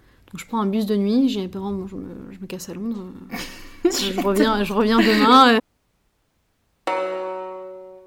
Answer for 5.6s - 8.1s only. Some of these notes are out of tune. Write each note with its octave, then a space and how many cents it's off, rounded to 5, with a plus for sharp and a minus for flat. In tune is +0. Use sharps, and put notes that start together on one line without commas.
F#3 +15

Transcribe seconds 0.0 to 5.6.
Donc je prends un bus de nuit, j'ai mes parents, bon, je, me, je me casse à Londres. je, reviens, je reviens demain.